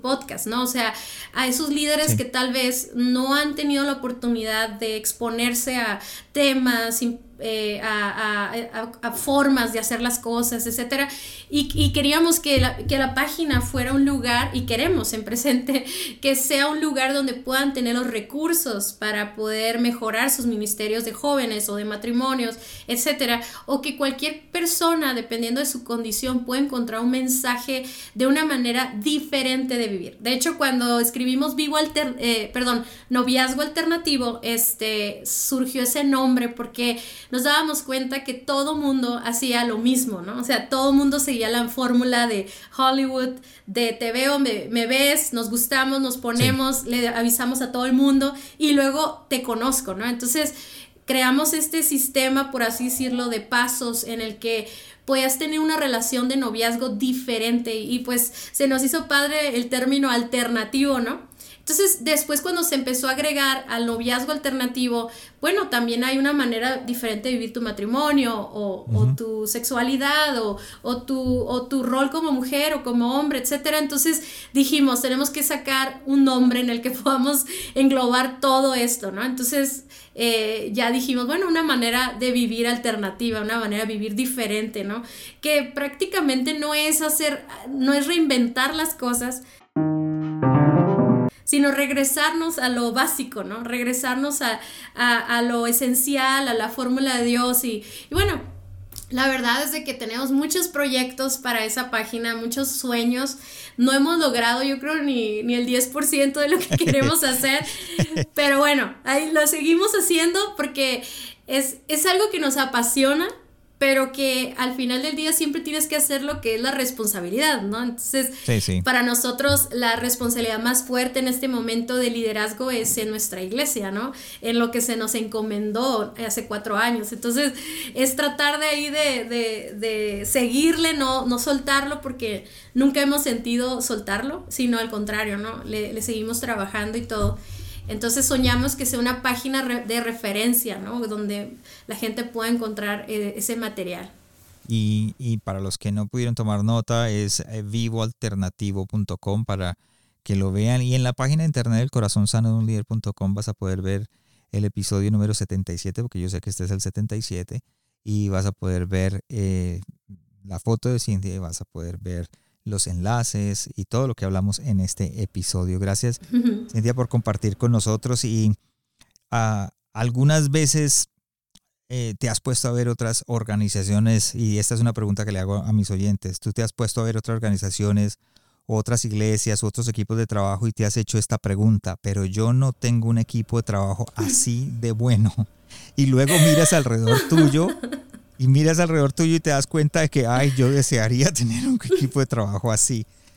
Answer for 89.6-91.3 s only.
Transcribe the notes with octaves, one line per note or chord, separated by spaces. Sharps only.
D#3
C3
D3
D#3
F3
G3
B2
B2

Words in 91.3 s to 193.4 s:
sino regresarnos a lo básico, ¿no? Regresarnos a, lo esencial, a la fórmula de Dios y, bueno, la verdad es de que tenemos muchos proyectos para esa página, muchos sueños. No hemos logrado, yo creo, ni, ni el 10% de lo que queremos hacer. Pero bueno, ahí lo seguimos haciendo porque es, es algo que nos apasiona pero que al final del día siempre tienes que hacer lo que es la responsabilidad, ¿no? Entonces, para nosotros la responsabilidad más fuerte en este momento de liderazgo es en nuestra iglesia, ¿no? En lo que se nos encomendó hace cuatro años. Entonces, es tratar de ahí de, seguirle, no, no soltarlo, porque nunca hemos sentido soltarlo, sino al contrario, ¿no? Le, le seguimos trabajando y todo. Entonces soñamos que sea una página de referencia, ¿no? Donde la gente pueda encontrar eh, ese material. Y, para los que no pudieron tomar nota, es eh, vivoalternativo.com para que lo vean. Y en la página de internet del corazón sano de un líder.com vas a poder ver el episodio número 77, porque yo sé que este es el 77, y vas a poder ver eh, la foto de Cintia y vas a poder ver los enlaces y todo lo que hablamos en este episodio. Gracias, Cintia, por compartir con nosotros y ah, algunas veces eh, te has puesto a ver otras organizaciones y esta es una pregunta que le hago a mis oyentes. Tú te has puesto a ver otras organizaciones, otras iglesias, otros equipos de trabajo y te has hecho esta pregunta, pero yo no tengo un equipo de trabajo así de bueno. Y luego miras alrededor tuyo y miras alrededor tuyo y te das cuenta de que, ay, yo desearía tener un equipo de trabajo así.